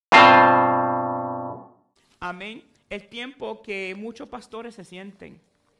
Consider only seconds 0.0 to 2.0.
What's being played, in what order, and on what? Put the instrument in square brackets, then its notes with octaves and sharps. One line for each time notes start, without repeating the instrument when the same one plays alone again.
[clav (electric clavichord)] G2 B2 C4 F4 C5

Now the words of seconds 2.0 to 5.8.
amén, el tiempo que muchos pastores se sienten,